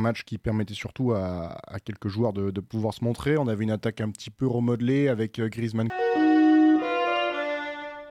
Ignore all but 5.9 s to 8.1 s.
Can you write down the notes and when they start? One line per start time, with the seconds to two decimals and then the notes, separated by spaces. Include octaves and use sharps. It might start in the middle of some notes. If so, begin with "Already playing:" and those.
Already playing: F#4
5.99 A#4
6.15 D#4
6.81 F4 B4
7.07 D5
7.32 D4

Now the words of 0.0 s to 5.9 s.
match qui permettait surtout à, quelques joueurs de, pouvoir se montrer. On avait une attaque un petit peu remodelée avec Griezmann